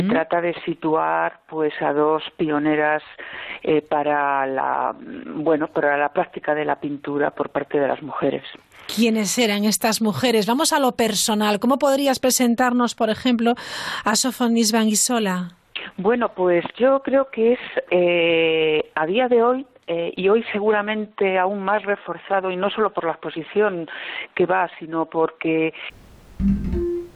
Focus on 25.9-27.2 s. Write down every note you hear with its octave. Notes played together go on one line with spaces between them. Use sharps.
G3
C#3
D#3
F3
F4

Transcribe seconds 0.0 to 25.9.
trata de situar pues a dos pioneras eh, para la bueno para la práctica de la pintura por parte de las mujeres. ¿Quiénes eran estas mujeres? Vamos a lo personal. ¿Cómo podrías presentarnos, por ejemplo, a Sofonis Banguisola? Bueno, pues yo creo que es eh, a día de hoy eh, y hoy seguramente aún más reforzado y no solo por la exposición que va, sino porque